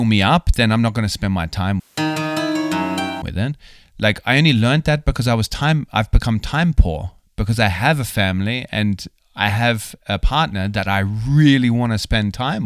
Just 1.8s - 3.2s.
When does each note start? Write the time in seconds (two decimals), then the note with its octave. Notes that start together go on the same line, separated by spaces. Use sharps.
1.97 D#3
2.16 D#3
2.36 E4
2.55 C#5
2.71 F#2
2.98 G5